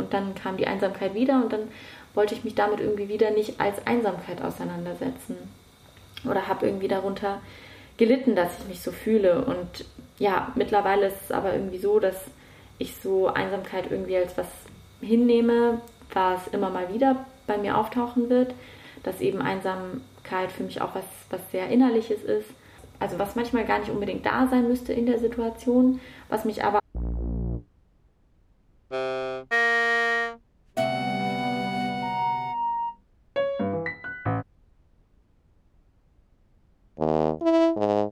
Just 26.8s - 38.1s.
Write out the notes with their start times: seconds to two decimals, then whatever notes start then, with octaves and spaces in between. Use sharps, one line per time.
26.95 A#1
28.92 C3
29.52 A#3 A#6
30.77 D2 C3 G3 B3 E5 F#5
32.02 A#5
33.36 C#5
33.59 G2
33.73 E3
33.86 B6
34.04 F#6
34.25 A1
36.99 D#2
37.41 E4
37.76 G#2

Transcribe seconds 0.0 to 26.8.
Und dann kam die Einsamkeit wieder und dann wollte ich mich damit irgendwie wieder nicht als Einsamkeit auseinandersetzen. Oder habe irgendwie darunter gelitten, dass ich mich so fühle. Und ja, mittlerweile ist es aber irgendwie so, dass ich so Einsamkeit irgendwie als was hinnehme, was immer mal wieder bei mir auftauchen wird, dass eben Einsamkeit für mich auch was, was sehr Innerliches ist also was manchmal gar nicht unbedingt da sein müsste in der Situation, was mich aber